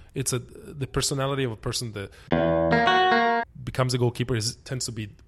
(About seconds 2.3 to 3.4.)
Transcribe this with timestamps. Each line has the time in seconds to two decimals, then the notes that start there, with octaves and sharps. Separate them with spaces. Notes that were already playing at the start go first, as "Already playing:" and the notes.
2.32 E2
2.72 A#3
2.87 F#4
3.12 A#3